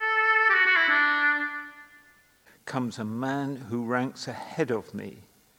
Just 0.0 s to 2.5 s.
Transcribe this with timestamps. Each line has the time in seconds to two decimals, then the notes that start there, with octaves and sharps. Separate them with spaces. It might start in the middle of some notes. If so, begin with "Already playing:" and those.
Already playing: A4
0.49 G4
0.54 F#4
0.66 F#4
0.76 E4
0.89 D4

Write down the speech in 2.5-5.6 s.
comes a man who ranks ahead of me